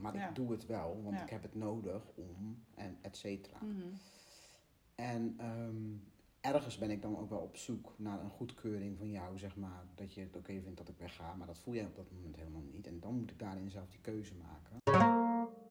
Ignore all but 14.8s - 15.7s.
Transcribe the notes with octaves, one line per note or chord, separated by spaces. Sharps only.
C#3
F#3
A#3